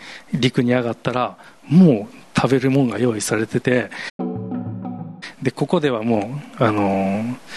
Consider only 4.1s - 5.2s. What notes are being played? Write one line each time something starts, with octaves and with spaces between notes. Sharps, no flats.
F#3 B3 E4 A4
A2
F#3 B3
A2
F#3 B3
E3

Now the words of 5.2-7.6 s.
でここではもう、あのー、